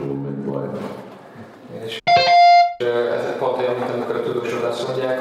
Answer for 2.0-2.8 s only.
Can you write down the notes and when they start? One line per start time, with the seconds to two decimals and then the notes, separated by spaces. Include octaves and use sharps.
2.08 F5
2.17 C5
2.27 F5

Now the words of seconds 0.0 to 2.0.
will make life. És